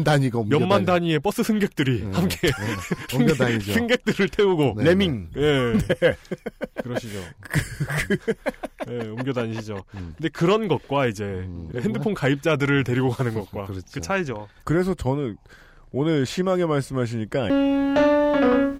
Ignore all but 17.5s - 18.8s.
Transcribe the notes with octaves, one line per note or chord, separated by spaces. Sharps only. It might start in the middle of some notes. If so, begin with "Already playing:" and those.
Already playing: C#4
D4
C#4
B3
C#4